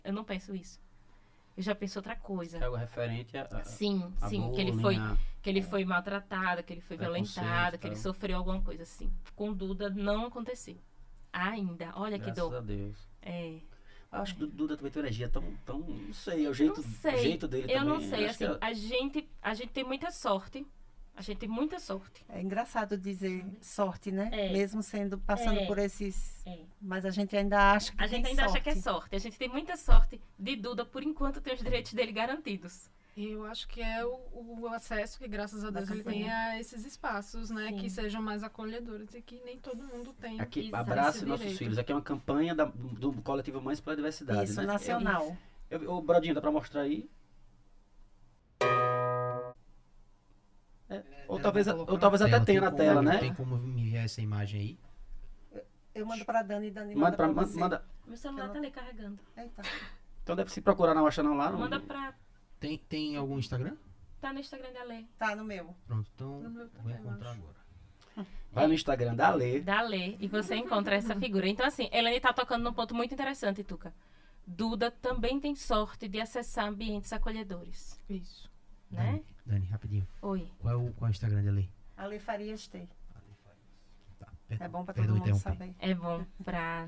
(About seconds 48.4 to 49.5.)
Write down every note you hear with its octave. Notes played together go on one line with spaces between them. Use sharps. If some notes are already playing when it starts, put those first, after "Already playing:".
B2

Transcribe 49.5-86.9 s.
É, Ou talvez, ou talvez até tenha na como- tela, né? Tem como me enviar essa imagem aí? Eu mando pra Dani e Dani Manda manda, pra, pra manda, você. manda- Meu celular tá ali carregando. Eita. Então deve se procurar, não acha não lá. Não, Manda pra. Tem, tem algum Instagram? Tá no Instagram da Lê. Tá no meu. Pronto, então No meu vou encontrar acho. agora. Vai no Instagram da Lê. Da Lê. E você encontra essa figura. Então, assim, Helene tá tocando num ponto muito interessante, Tuca. Duda também tem sorte de acessar ambientes acolhedores. Isso. Né? Dani, Dani, rapidinho. Oi. Qual é o, qual é o Instagram dele? Ali Farias T. Tá, É bom pra todo mundo interromper. saber. É bom pra.